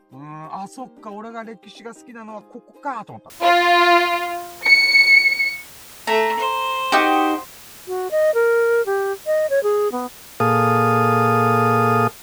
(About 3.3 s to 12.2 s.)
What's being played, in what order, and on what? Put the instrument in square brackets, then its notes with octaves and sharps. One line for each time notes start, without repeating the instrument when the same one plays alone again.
[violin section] F4
C#7
[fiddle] A3 [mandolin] A#5
[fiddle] C5
[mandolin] D#4 F#4 G4
[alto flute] F#4
D#5
A#4
G4
D#5
C#5
G#4
B3
[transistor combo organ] A#2 G#4 A4 F5 D#6